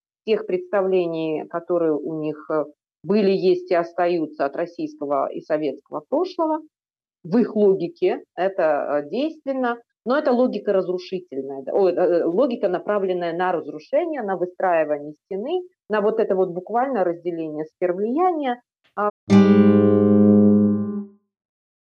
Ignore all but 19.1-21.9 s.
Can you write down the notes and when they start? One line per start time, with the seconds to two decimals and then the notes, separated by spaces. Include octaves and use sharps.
19.30 G#2 G3 G#3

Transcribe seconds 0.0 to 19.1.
тех представлений, которые у них э, были, есть и остаются от российского и советского прошлого. В их логике это э, действенно, но это логика разрушительная, логика, направленная на разрушение, на выстраивание стены, на вот это вот буквально разделение сфер влияния. А